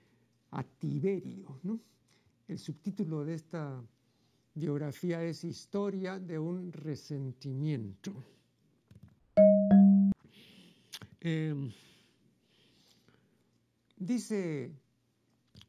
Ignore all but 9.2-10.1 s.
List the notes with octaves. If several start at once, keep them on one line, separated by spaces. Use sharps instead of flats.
G3 D#5
G3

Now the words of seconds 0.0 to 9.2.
a Tiberio. El subtítulo de esta biografía es Historia de un resentimiento.